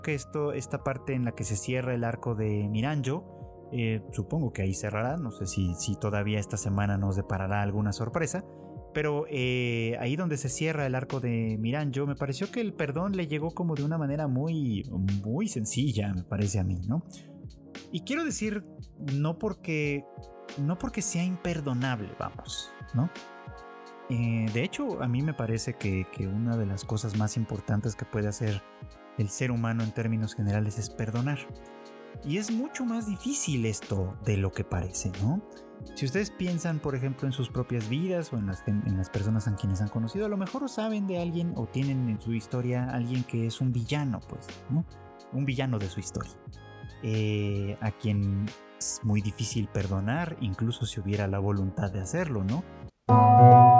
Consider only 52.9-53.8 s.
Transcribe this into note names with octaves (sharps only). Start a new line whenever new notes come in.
A2 B3
B2
B3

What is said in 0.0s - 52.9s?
que esto, esta parte en la que se cierra el arco de Miranjo, eh, supongo que ahí cerrará, no sé si, si todavía esta semana nos deparará alguna sorpresa, pero eh, ahí donde se cierra el arco de Miranjo, me pareció que el perdón le llegó como de una manera muy, muy sencilla, me parece a mí, ¿no? Y quiero decir, no porque, no porque sea imperdonable, vamos, ¿no? Eh, de hecho, a mí me parece que, una de las cosas más importantes que puede hacer el ser humano en términos generales es perdonar. Y es mucho más difícil esto de lo que parece, ¿no? Si ustedes piensan, por ejemplo, en sus propias vidas o en las, las personas a quienes han conocido, a lo mejor saben de alguien o tienen en su historia alguien que es un villano, pues, ¿no? Un villano de su historia. Eh, a quien es muy difícil perdonar, incluso si hubiera la voluntad de hacerlo, ¿no?